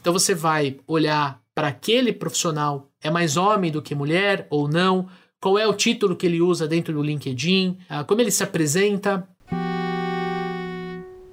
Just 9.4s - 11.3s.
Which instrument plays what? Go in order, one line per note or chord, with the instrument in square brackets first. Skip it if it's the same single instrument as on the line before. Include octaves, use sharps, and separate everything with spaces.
[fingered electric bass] F3 B3 [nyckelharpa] F#4 [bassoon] G4